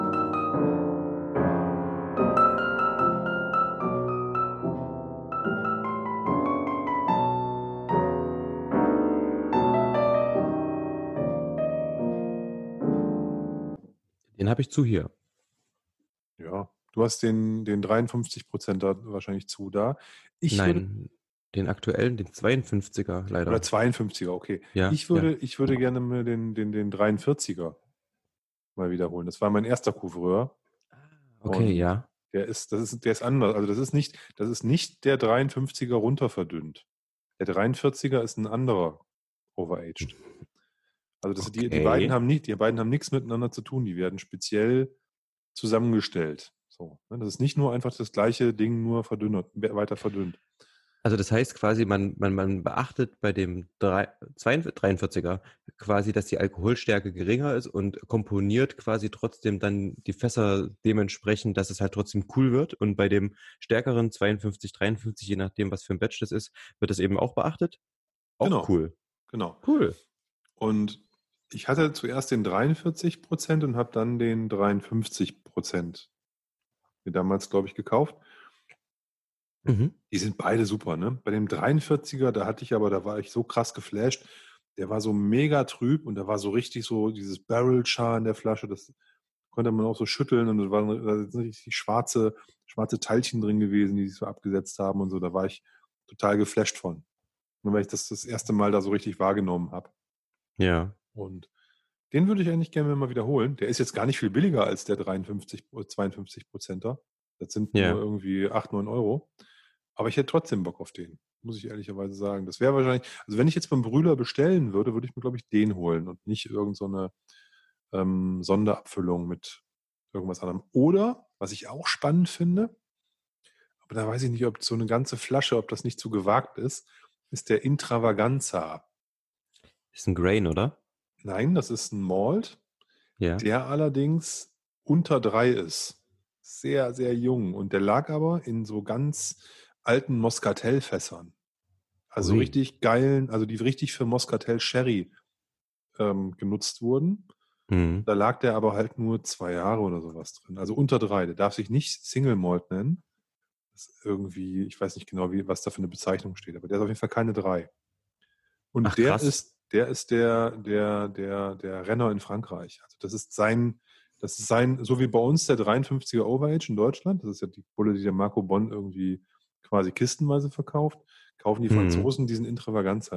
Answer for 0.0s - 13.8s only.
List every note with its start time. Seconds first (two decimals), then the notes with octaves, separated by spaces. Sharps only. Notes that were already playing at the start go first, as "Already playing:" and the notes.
Already playing: G2 D#3 F#3 A#3 D#4 E6
0.13 E6
0.33 D#6
0.53 F#1 F2 D3
1.35 G1 F2 C#3
2.16 B1 A#2 G3 C4 D#6
2.37 E6
2.58 F6
2.79 E6
2.98 C#2 C3 F3 E6
3.26 F6
3.53 E6
3.80 B1 B2 F#3 D6
4.08 D#6
4.35 E6
4.62 F#1 E2 C3 E3
5.32 E6
5.44 A2 E3 G3 F6
5.65 E6
5.84 C6
6.06 B5
6.25 F#2 C#3 F#3 B3 D4 C6
6.46 C#6
6.67 C6
6.87 B5
7.07 B1 B2 F#3 A5
7.89 F#1 E2 C#3 F#3 A#5
8.71 D2 D3 G3 B3 D#4
9.53 C#2 B2 F#3 A5
9.74 E5
9.94 D5
10.14 D#5
10.35 F#2 D#3 G3
11.16 D#2 C#3 F3 D5
11.58 D#5
11.98 A#2 F3 A#3
12.81 D#2 D3 F3 G#3 C4